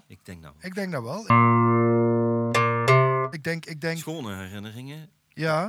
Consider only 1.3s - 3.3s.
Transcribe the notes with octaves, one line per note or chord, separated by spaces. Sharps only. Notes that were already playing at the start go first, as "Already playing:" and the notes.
Already playing: A#2
A#2
C3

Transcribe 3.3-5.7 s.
Ik denk, ik denk Schone herinneringen, ja.